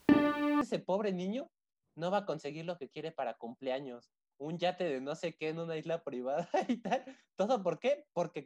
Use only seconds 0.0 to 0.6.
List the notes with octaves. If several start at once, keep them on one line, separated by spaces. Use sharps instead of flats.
D4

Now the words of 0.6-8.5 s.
ese pobre niño, no va a conseguir lo que quiere para cumpleaños. Un yate de no sé qué en una isla privada y tal. ¿Todo por qué? Porque